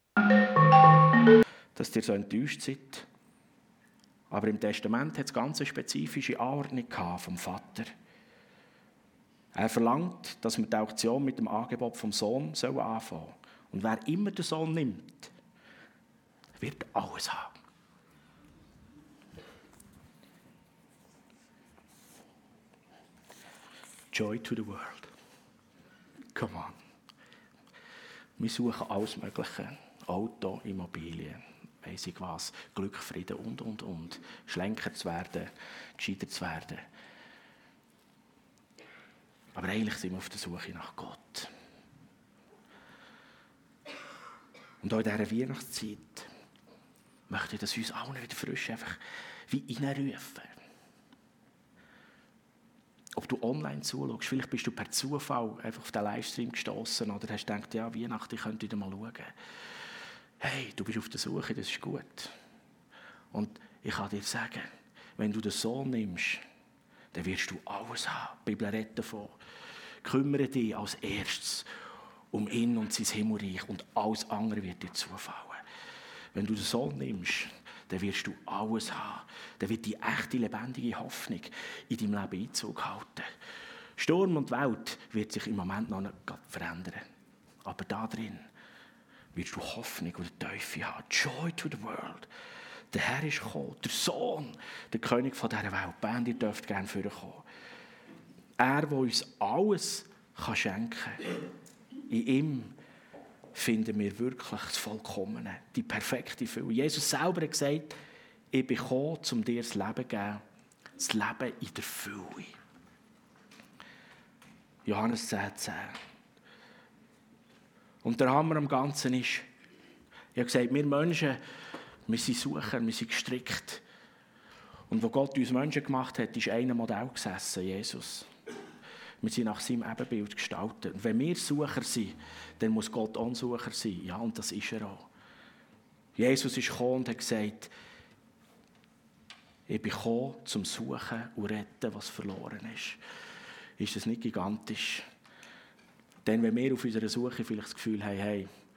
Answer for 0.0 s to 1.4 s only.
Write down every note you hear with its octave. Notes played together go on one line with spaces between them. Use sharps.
G#3
C5
D#3
G5
D#3
A#3
A4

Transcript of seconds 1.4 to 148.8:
dass ihr so enttäuscht seid. Aber im Testament hat es ganz spezifische Anordnung vom Vater. Er verlangt, dass wir die Auktion mit dem Angebot vom Sohn anfangen sollen. Und wer immer den Sohn nimmt, wird alles haben. Joy to the world. Come on. Wir suchen alles Mögliche. Auto, Immobilien, weiss ich was, Glück, Frieden und, und, und. Schlenker zu werden, gescheiter zu werden. Aber eigentlich sind wir auf der Suche nach Gott. Und auch in dieser Weihnachtszeit möchte ich, dass uns allen wieder frisch einfach wie reinrufen. Ob du online zuschaust, vielleicht bist du per Zufall einfach auf den Livestream gestoßen oder hast gedacht, ja, Weihnachten, ich könnte wieder mal schauen. Hey, du bist auf der Suche, das ist gut. Und ich kann dir sagen, wenn du den Sohn nimmst, dann wirst du alles haben. Die Bibel redet davon. Kümmere dich als erstes um ihn und sein Himmelreich und alles andere wird dir zufallen. Wenn du den Sohn nimmst, dann wirst du alles haben. Dann wird die echte, lebendige Hoffnung in deinem Leben Einzug halten. Sturm und Welt wird sich im Moment noch nicht verändern. Aber da drin wirst du Hoffnung und Teufel haben. Joy to the world. Der Herr ist gekommen, der Sohn, der König von dieser Welt. Band, ihr dürft gerne vorkommen. Er, der uns alles kann schenken kann. In ihm finden wir wirklich das Vollkommene, die perfekte Fülle. Jesus selber hat gesagt, ich bin gekommen, um dir das Leben zu geben, das Leben in der Fülle. Johannes 10, 10. Und der Hammer am Ganzen ist, ich habe gesagt, wir Menschen, wir sind Sucher, wir sind gestrickt. Und wo Gott uns Menschen gemacht hat, ist ein Modell gesessen, Jesus. Wir sind nach seinem Ebenbild gestaltet. Und wenn wir Sucher sind, dann muss Gott auch Sucher sein. Ja, und das ist er auch. Jesus ist gekommen und hat gesagt, ich bin gekommen, zum Suchen und Retten, was verloren ist. Ist das nicht gigantisch? Denn wenn wir auf unserer Suche vielleicht das Gefühl haben, hey,